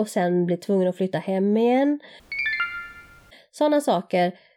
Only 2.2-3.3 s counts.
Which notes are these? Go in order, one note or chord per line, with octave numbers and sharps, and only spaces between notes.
C#7
D7
A6
C7
F6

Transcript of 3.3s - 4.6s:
Sådana saker